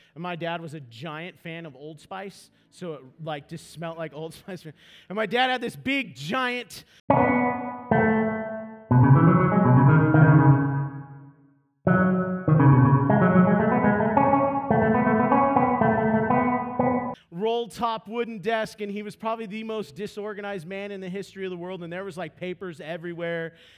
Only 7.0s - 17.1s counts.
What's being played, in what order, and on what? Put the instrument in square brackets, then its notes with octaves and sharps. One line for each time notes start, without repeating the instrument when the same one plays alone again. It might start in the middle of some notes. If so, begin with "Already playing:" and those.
[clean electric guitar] C#4
B3
A3
B2
C#3
E3
F#3
F#3
G#3
B2
C#3
D#3
D#3
C#3
D#3
C#3
F#3
D#3
C#3
B2
C#3
G#3
F#3
F#3
G#3
A3
B3
G#3
A3
C#4
C#4
A3
A3
B3
A3
B3
C#4
B3
A3
A3
A3
B3
B3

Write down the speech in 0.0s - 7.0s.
And my dad was a giant fan of Old Spice, so it like just smelled like Old Spice. And my dad had this big, giant,